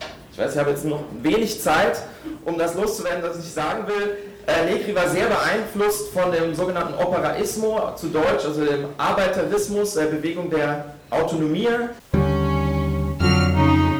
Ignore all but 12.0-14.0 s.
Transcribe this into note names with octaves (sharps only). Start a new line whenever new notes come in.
D#2 D3 G3 C#4
F2 D3 F#3 F6
C#3 D#4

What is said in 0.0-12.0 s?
Ich weiß, ich habe jetzt noch wenig Zeit, um das loszuwerden, was ich sagen will. Äh, Negri war sehr beeinflusst von dem sogenannten Operaismo, zu Deutsch, also dem Arbeiterismus, der Bewegung der Autonomie,